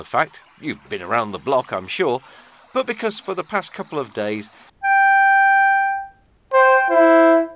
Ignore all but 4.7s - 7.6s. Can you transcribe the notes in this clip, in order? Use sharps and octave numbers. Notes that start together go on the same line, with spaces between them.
G5
C5 G5
E4 C5